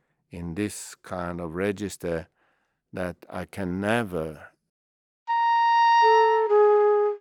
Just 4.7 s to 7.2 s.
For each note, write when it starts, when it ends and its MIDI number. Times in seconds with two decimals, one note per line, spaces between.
5.29 6.51 82
6.03 6.46 69
6.49 7.09 68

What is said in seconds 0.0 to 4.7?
in this kind of register that I can never